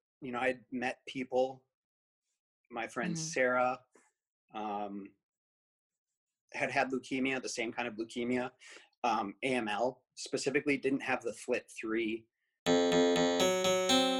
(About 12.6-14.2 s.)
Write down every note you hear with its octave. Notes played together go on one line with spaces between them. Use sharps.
F2
F2
F2
F#3
F#3
C4